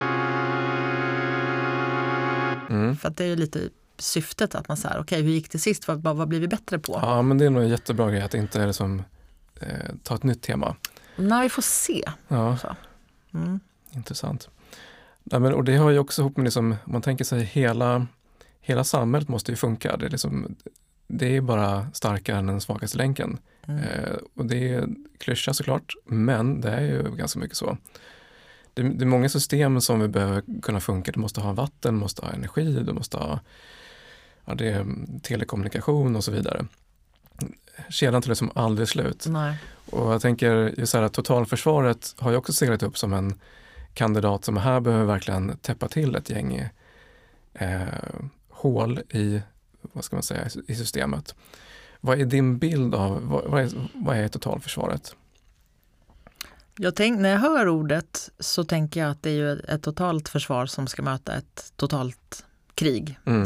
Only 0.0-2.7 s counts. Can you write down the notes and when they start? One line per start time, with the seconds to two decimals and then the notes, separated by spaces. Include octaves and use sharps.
0.01 C3 C#4 F4 F#4 G#4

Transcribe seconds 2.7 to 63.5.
Mm. För att det är ju lite syftet att man säger, okej hur gick det sist? Vad, vad, vad blir vi bättre på? Ja, men det är nog en jättebra grej att inte liksom, eh, ta ett nytt tema. Nej, vi får se. Ja, Mm. intressant. Ja, men, och det har ju också ihop med, liksom, om man tänker sig hela, hela samhället måste ju funka. Det är, liksom, det är bara starkare än den svagaste länken. Mm. Eh, och det är klyscha såklart, men det är ju ganska mycket så. Det, det är många system som vi behöver kunna funka. Du måste ha vatten, du måste ha energi, du måste ha ja, det telekommunikation och så vidare. Kedjan tar liksom aldrig slut. Nej. Och jag tänker ju så här att totalförsvaret har ju också seglat upp som en kandidat som här behöver verkligen täppa till ett gäng eh, hål i, vad ska man säga, i systemet. Vad är din bild av, vad, vad, är, vad är totalförsvaret? Jag tänk, när jag hör ordet så tänker jag att det är ju ett totalt försvar som ska möta ett totalt krig, Mm.